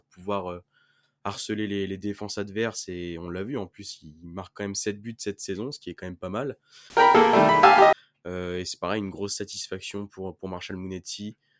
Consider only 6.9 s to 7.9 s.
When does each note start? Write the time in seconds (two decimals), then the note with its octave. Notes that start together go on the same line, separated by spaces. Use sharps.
6.97 A#4 G5 A#5 B5
7.14 A#3 G#4 A4
7.33 D#3 G3 A3
7.49 B5
7.63 G4 F5 G#5 A5 E6
7.78 G4 D#5